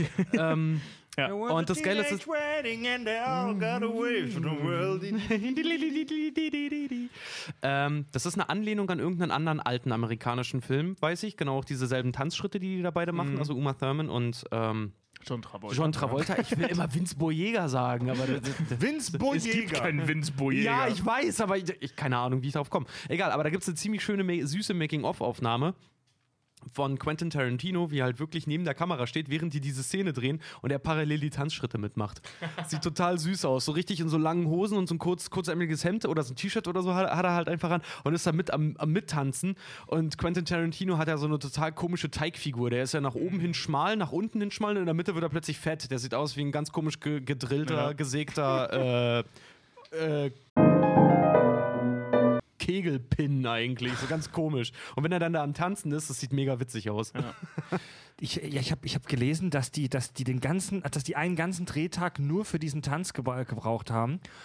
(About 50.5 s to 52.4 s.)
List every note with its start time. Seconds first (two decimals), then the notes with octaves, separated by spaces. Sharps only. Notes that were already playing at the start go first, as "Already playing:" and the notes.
50.56 G2 D3 F3 C5 D#5
50.83 G#5
50.96 G2 D3 F3 G5
51.09 F5
51.22 D#5
51.34 B2 B4 D5
51.74 B2
52.13 B2 B4 D5